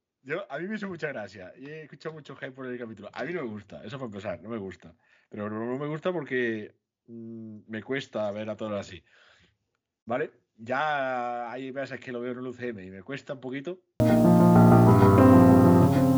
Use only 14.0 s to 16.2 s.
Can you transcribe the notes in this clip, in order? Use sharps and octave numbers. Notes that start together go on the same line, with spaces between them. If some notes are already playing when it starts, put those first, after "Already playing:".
Already playing: A#2 D#4
A#1
F3
F3
A#1
A#1
G2
G2
C4
F3
G2
F3
C#3
C4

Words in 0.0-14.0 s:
yo, a mí me hizo mucha gracia y he escuchado mucho hype por el capítulo. A mí no me gusta, eso fue empezar, no me gusta. Pero no, me gusta porque mm, me cuesta ver a todos así. ¿Vale? Ya hay veces que lo veo en el UCM y me cuesta un poquito,